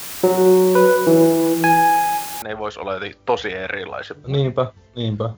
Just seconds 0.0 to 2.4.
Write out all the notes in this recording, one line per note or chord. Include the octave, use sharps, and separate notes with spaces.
F#3
B4
E3
G#5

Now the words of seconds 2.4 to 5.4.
ne ei voisi olla tosi erilaisia. Niinpä, niinpä.